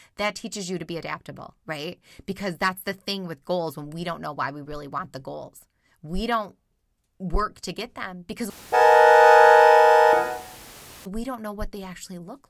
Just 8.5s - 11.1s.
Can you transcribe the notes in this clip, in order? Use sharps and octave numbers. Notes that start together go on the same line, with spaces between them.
A#4 B4 D#5 F#5 G#5 A5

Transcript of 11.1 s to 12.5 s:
we don't know what they actually look